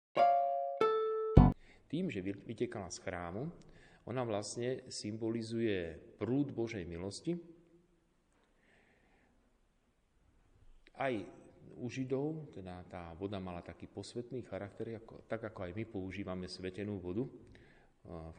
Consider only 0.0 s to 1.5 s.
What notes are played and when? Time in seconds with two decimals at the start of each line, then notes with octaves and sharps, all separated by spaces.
0.17 C#5 D5 F5
0.81 A4
1.37 F#1 B3